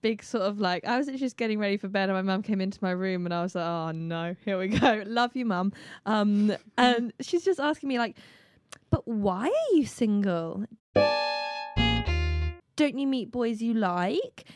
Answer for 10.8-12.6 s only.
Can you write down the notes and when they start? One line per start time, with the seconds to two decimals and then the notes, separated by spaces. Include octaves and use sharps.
10.96 D5 G#5 A5
11.77 A1 A#3 G#4
12.07 D#2 F4